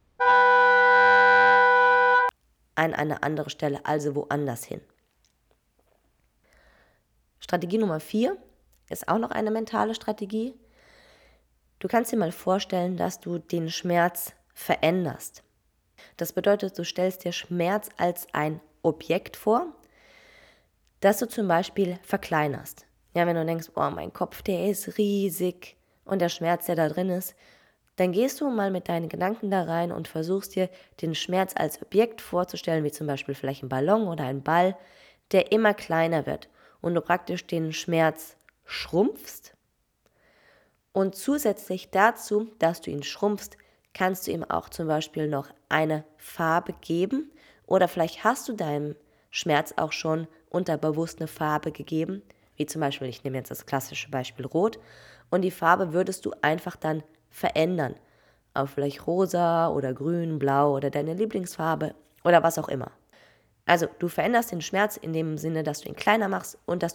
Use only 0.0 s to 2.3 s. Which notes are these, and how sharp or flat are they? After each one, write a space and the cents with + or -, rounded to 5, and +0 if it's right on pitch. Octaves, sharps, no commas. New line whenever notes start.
B4 +0 G5 +5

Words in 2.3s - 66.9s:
an eine andere Stelle, also woanders hin. Strategie Nummer vier ist auch noch eine mentale Strategie. Du kannst dir mal vorstellen, dass du den Schmerz veränderst. Das bedeutet, du stellst dir Schmerz als ein Objekt vor, das du zum Beispiel verkleinerst. Ja, wenn du denkst, oh, mein Kopf, der ist riesig und der Schmerz, der da drin ist, dann gehst du mal mit deinen Gedanken da rein und versuchst dir den Schmerz als Objekt vorzustellen, wie zum Beispiel vielleicht ein Ballon oder ein Ball, der immer kleiner wird und du praktisch den Schmerz schrumpfst. Und zusätzlich dazu, dass du ihn schrumpfst, kannst du ihm auch zum Beispiel noch eine Farbe geben oder vielleicht hast du deinem Schmerz auch schon unterbewusst eine Farbe gegeben, wie zum Beispiel, ich nehme jetzt das klassische Beispiel Rot, und die Farbe würdest du einfach dann verändern auf vielleicht rosa oder grün, blau oder deine Lieblingsfarbe oder was auch immer. Also du veränderst den Schmerz in dem Sinne, dass du ihn kleiner machst und dass